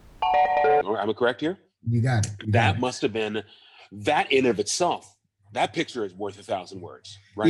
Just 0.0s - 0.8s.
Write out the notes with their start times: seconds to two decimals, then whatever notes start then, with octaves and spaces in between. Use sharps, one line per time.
0.22 F#5 A5
0.34 D5 F#5
0.45 D5 F#5
0.57 D5 F#5
0.64 A4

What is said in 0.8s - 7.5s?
Am I correct here? You got it. You that got must have been that in of itself. That picture is worth a thousand words, right?